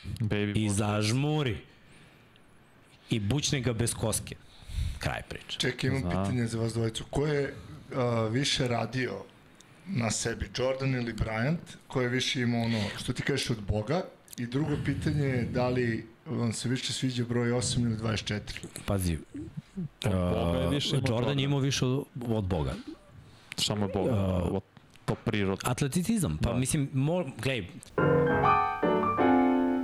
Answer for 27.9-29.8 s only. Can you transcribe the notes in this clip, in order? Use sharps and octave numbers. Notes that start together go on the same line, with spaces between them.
F1 D3 C5 F6
C#2 F#2 G#5 G6
F#5 G5 A5 D6 D#6
F#3 A3 D4
D6
C4 D4 F4 A4 F#5 G#5